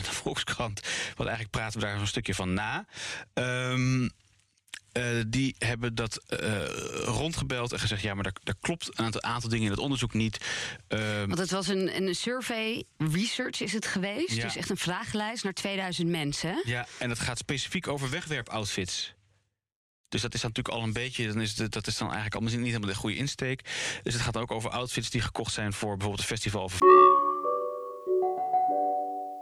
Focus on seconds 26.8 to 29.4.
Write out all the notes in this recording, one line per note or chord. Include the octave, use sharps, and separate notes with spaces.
D4 F#4 C#5 C#6
D6
C#6
G4 B4 D5
F#4 A4 D5
F#5
F#5
F#5
D4 G4 B4 D5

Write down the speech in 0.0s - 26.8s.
de Volkskrant. Want eigenlijk praten we daar een stukje van na. Ehm eh, die hebben dat eh, rondgebeld en gezegd: ja, maar daar, daar klopt een aantal, aantal dingen in het onderzoek niet. Ehm, Want het was een, een survey research is het geweest. Ja. Dus echt een vragenlijst naar 2000 mensen. ja, en dat gaat specifiek over wegwerpoutfits. Dus dat is dan natuurlijk al een beetje, dan is het, dat is dan eigenlijk al misschien niet helemaal de goede insteek. Dus het gaat ook over outfits die gekocht zijn voor bijvoorbeeld een festival of een